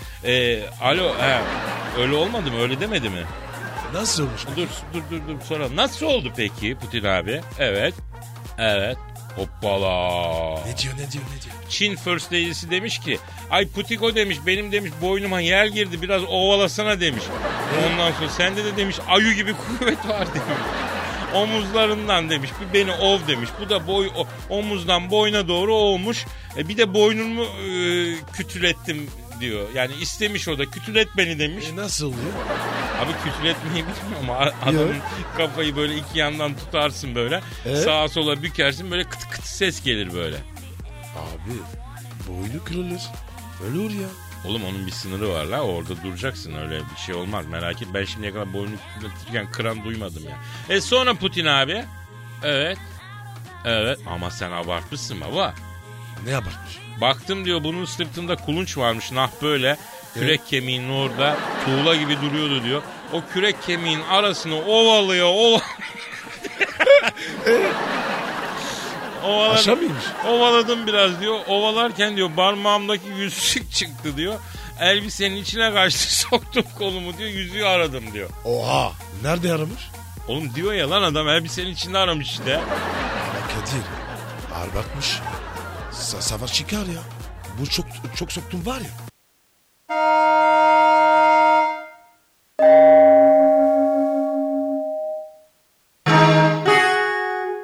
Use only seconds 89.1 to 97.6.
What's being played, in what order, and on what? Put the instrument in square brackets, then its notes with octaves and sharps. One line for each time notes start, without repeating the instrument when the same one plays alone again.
[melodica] D#4 F5
[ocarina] C#4 [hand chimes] D#5 G5
[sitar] D#3 G#3 D#4
F#4 G#4